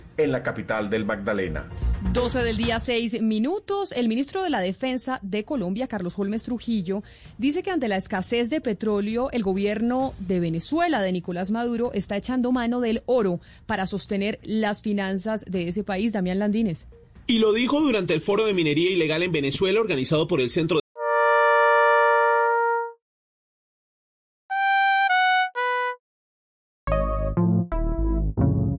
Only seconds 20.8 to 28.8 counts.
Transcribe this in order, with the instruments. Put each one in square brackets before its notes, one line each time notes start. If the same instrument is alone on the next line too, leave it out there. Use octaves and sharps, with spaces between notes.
[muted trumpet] A#4 [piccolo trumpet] D5
[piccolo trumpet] G5
F#5
B4
[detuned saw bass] G#1 [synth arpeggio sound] C#5 D#5
[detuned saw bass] A2 [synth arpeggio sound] F3
[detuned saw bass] D#1 [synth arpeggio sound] E4
[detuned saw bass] G#1
[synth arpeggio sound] C2 F2 C#3 [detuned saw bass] A2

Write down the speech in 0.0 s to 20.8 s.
en la capital del Magdalena. 12 del día, 6 minutos. El ministro de la Defensa de Colombia, Carlos Holmes Trujillo, dice que ante la escasez de petróleo, el gobierno de Venezuela, de Nicolás Maduro, está echando mano del oro para sostener las finanzas de ese país. Damián Landines. Y lo dijo durante el foro de minería ilegal en Venezuela organizado por el Centro